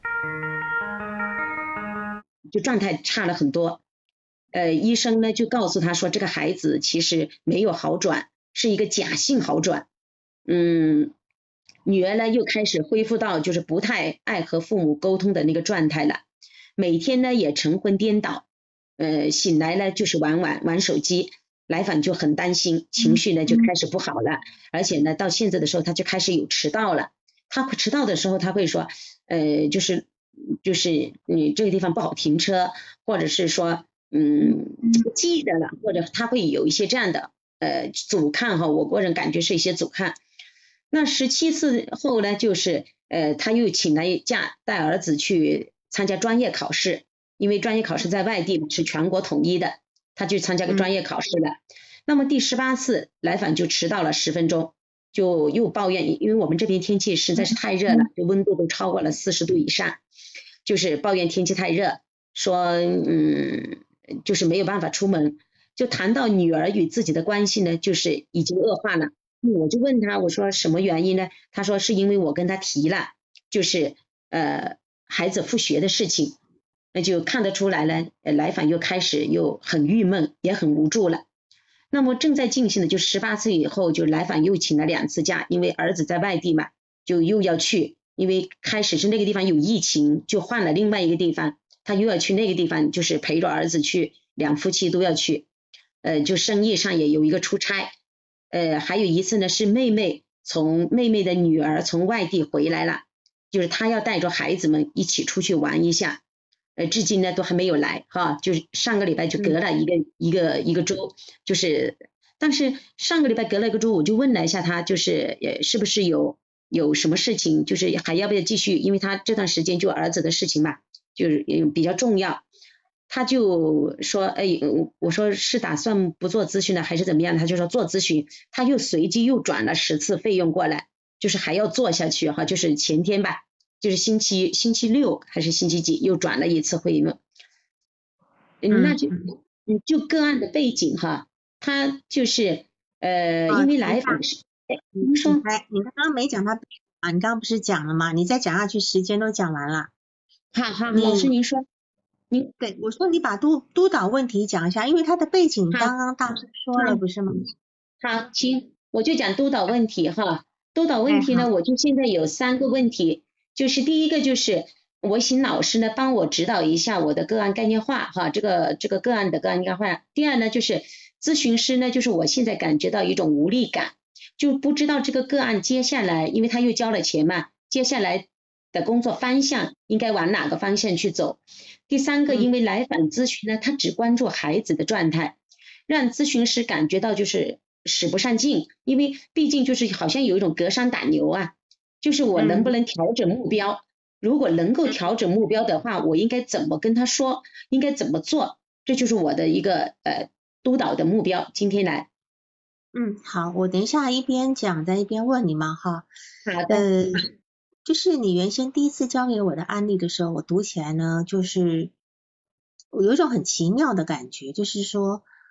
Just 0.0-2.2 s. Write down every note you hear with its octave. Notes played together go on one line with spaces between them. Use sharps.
A#4
D#3
A#4
A#4
G#3
G#3
A#4
D#4
D#4
G#3
G#3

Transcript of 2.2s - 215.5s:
就状态差了很多，呃，医生呢就告诉他说这个孩子其实没有好转，是一个假性好转，嗯，女儿呢又开始恢复到就是不太爱和父母沟通的那个状态了，每天呢也晨昏颠倒，呃，醒来呢就是玩玩玩手机。来访就很担心，情绪呢就开始不好了，而且呢到现在的时候他就开始有迟到了。他迟到的时候他会说，呃，就是就是你这个地方不好停车，或者是说嗯不记得了，或者他会有一些这样的呃阻抗哈。我个人感觉是一些阻抗。那十七次后呢，就是呃他又请了假带儿子去参加专业考试，因为专业考试在外地是全国统一的。他去参加个专业考试了，那么第十八次来访就迟到了十分钟，就又抱怨，因为我们这边天气实在是太热了，就温度都超过了四十度以上，就是抱怨天气太热，说嗯，就是没有办法出门，就谈到女儿与自己的关系呢，就是已经恶化了。我就问他，我说什么原因呢？他说是因为我跟他提了，就是呃孩子复学的事情。那就看得出来呢，来访又开始又很郁闷，也很无助了。那么正在进行的，就十八岁以后，就来访又请了两次假，因为儿子在外地嘛，就又要去。因为开始是那个地方有疫情，就换了另外一个地方，他又要去那个地方，就是陪着儿子去，两夫妻都要去。呃，就生意上也有一个出差。呃，还有一次呢，是妹妹从妹妹的女儿从外地回来了，就是她要带着孩子们一起出去玩一下。呃，至今呢都还没有来哈，就是上个礼拜就隔了一个一个一个周，就是，但是上个礼拜隔了一个周，我就问了一下她，就是呃是不是有有什么事情，就是还要不要继续，因为她这段时间就儿子的事情嘛，就是比较重要，他就说，哎，我说是打算不做咨询的还是怎么样，他就说做咨询，他又随机又转了十次费用过来，就是还要做下去哈，就是前天吧。就是星期星期六还是星期几又转了一次会议嗯，那就嗯就个案的背景哈，他就是呃因为来访是，您说，哎，你刚刚没讲他啊，你刚刚不是讲了吗？你再讲下去时间都讲完了。好好，老师您说，您对我说你把督督导问题讲一下，因为他的背景刚刚大师说了不是吗？好，行，我就讲督导问题哈，督导问题呢，我就现在有三个问题。就是第一个就是我请老师呢帮我指导一下我的个案概念化哈，这个这个个案的个案概念化。第二呢就是咨询师呢就是我现在感觉到一种无力感，就不知道这个个案接下来，因为他又交了钱嘛，接下来的工作方向应该往哪个方向去走。第三个，因为来访咨询呢，他只关注孩子的状态，让咨询师感觉到就是使不上劲，因为毕竟就是好像有一种隔山打牛啊。就是我能不能调整目标？如果能够调整目标的话，我应该怎么跟他说？应该怎么做？这就是我的一个呃督导的目标。今天来，嗯，好，我等一下一边讲再一边问你们哈。好的。呃，就是你原先第一次教给我的案例的时候，我读起来呢，就是我有一种很奇妙的感觉，就是说